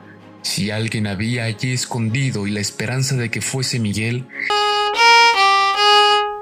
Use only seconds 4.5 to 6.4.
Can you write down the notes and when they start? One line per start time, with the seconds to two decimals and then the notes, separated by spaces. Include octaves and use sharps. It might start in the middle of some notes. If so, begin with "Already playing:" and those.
Already playing: G#4
4.96 A#4
5.36 G4
5.76 G#4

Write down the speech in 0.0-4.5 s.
Si alguien había allí escondido y la esperanza de que fuese Miguel,